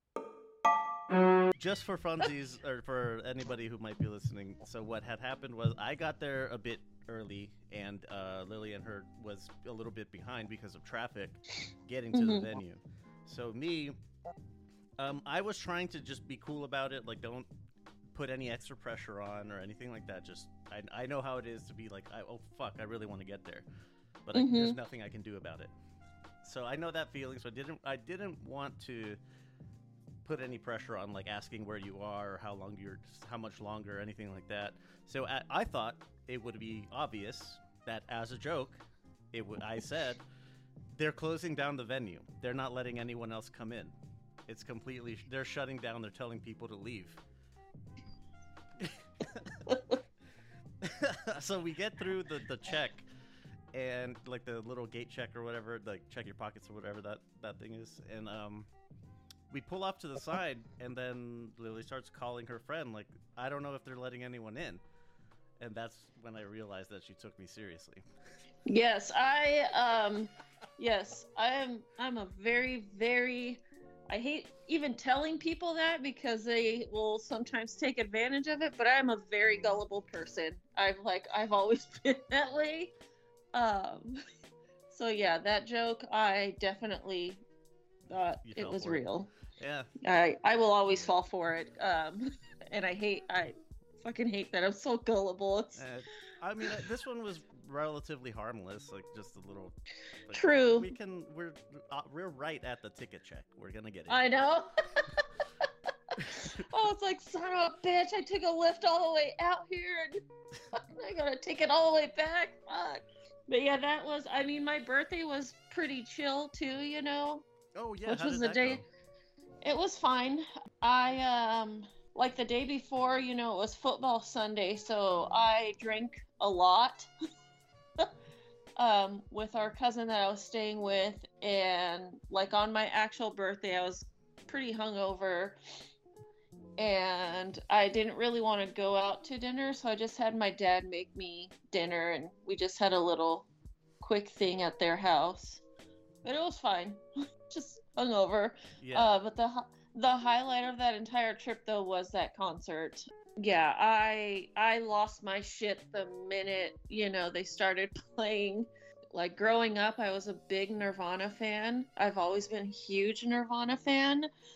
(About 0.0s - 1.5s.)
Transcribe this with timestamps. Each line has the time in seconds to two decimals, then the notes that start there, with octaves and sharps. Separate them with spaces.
0.16 A4
0.65 F5 A5 D6
1.10 F#3